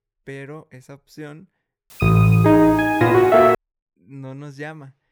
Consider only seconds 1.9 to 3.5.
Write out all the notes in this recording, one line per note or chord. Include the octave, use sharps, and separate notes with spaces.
A1 D#6 D#7
D#4 G#4
G#5
A#2 B3 F4 G#5 A#6 E7
F#4
A#3 A4 E5